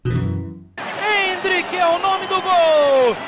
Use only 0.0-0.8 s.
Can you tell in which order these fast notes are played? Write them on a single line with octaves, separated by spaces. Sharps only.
B2 E3 F#2